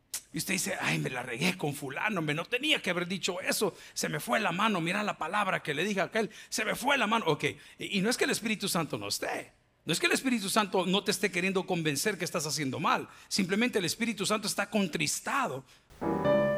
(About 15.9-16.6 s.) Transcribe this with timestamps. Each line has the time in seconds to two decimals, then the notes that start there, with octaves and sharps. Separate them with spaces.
16.02 F#2 E3 G3 A#3
16.24 C#2 D5